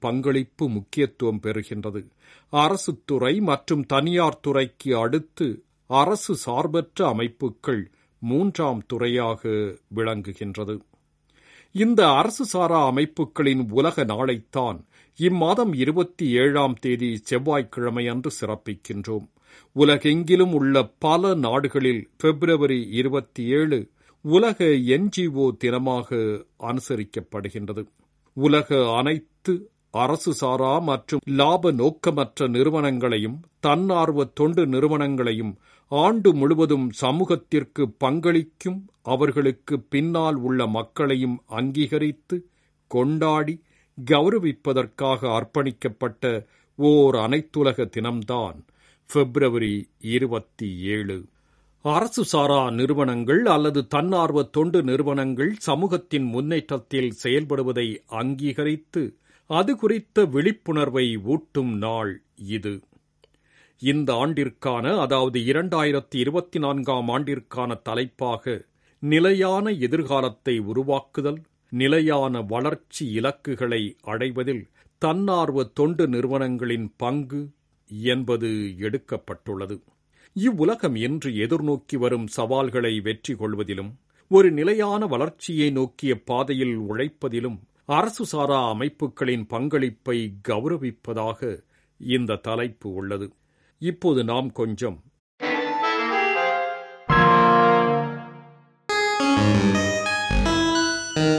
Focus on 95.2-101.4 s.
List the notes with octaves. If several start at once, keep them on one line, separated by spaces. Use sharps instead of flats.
D3 D#3 B3
A5
E4 A4 E5
A#3
G4 G#4
C5 F5
D3 F3 A#3 C6 E6 G#6
G#4
C#4
G#2
G2
D#5
G#5
G1
E4
F#6
D#3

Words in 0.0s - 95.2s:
பங்களிப்பு முக்கியத்துவம் பெறுகின்றது. அரசு துறை மற்றும் தனியார் துறைக்கு அடுத்து அரசு சார்பற்ற அமைப்புகள் மூன்றாம் துறையாக விளங்குகின்றது. இந்த அரசு சாரா அமைப்புகளின் உலக நாளைத்தான் இம்மாதம் இருபத்தி ஏழாம் தேதி செவ்வாய்க்கிழமை அன்று சிறப்பிக்கின்றோம். உலகெங்கிலும் உள்ள பல நாடுகளில் பிப்ரவரி இருபத்தி ஏழு உலக என்ஜிஓ தினமாக அனுசரிக்கப்படுகின்றது. உலக அனைத்து அரசு சாரா மற்றும் லாப நோக்கமற்ற நிறுவனங்களையும் தன்னார்வ தொண்டு நிறுவனங்களையும் ஆண்டு முழுவதும் சமூகத்திற்கு பங்களிக்கும் அவர்களுக்கு பின்னால் உள்ள மக்களையும் அங்கீகரித்து கொண்டாடி கௌரவிப்பதற்காக அர்ப்பணிக்கப்பட்ட ஓர் அனைத்துலக தினம்தான் பிப்ரவரி இருபத்தி ஏழு. அரசு சாரா நிறுவனங்கள் அல்லது தன்னார்வ தொண்டு நிறுவனங்கள் சமூகத்தின் முன்னேற்றத்தில் செயல்படுவதை அங்கீகரித்து அது குறித்த விழிப்புணர்வை ஊட்டும் நாள் இது. இந்த ஆண்டிற்கான அதாவது இரண்டாயிரத்தி இருபத்தி நான்காம் ஆண்டிற்கான தலைப்பாக நிலையான எதிர்காலத்தை உருவாக்குதல் நிலையான வளர்ச்சி இலக்குகளை அடைவதில் தன்னார்வ தொண்டு நிறுவனங்களின் பங்கு என்பது எடுக்கப்பட்டுள்ளது. இவ்வுலகம் இன்று எதிர்நோக்கி வரும் சவால்களை வெற்றி கொள்வதிலும் ஒரு நிலையான வளர்ச்சியை நோக்கிய பாதையில் உழைப்பதிலும் அரசு சாரா அமைப்புகளின் பங்களிப்பை கௌரவிப்பதாக இந்த தலைப்பு உள்ளது. இப்போது நாம் கொஞ்சம்